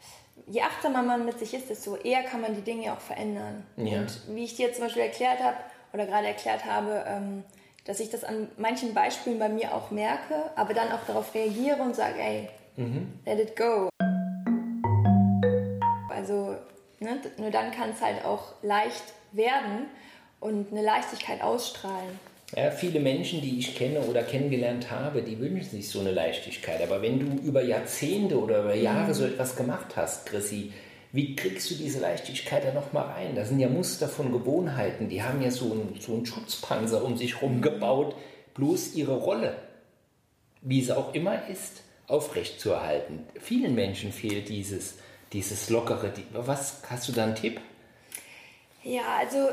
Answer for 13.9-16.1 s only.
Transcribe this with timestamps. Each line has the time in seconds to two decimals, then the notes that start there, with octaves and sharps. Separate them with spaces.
14.00 F#3
14.47 A#3
14.84 G#2
15.05 G3
15.43 B4
15.82 A#5